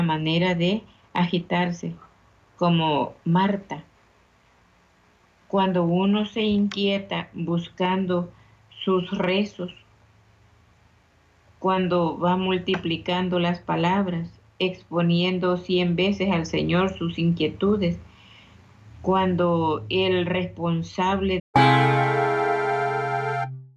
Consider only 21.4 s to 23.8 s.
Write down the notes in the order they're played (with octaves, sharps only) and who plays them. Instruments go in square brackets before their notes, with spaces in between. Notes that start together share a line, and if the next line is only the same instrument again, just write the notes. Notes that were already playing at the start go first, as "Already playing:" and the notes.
[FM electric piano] C3 [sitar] G#3 A3 E4 [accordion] A4 F5 G5 [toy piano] G#5